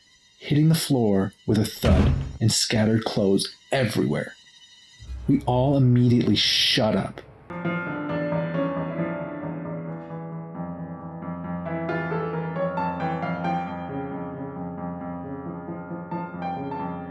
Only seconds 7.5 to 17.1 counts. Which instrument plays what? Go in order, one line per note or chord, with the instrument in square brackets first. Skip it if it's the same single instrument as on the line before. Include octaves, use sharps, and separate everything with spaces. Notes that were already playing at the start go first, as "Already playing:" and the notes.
Already playing: [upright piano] E2 F3
F3
D3
E2 D4
E2
F3 C#4
E2
E4
F3 D4
D3
E2
E2
E3
E3
E3
F2
E3
E3
F2
F2
E3 E4
E3 F4
E3 A4
E3 A#4
F2 C#5
F2 A5
E3 G5
F2 F5
F3 G5
F2
C#3
F2
C#3
F2
F2
F2
C#3
F3
F3
F3
F3 A5
F2
G5
C#3
A5
F2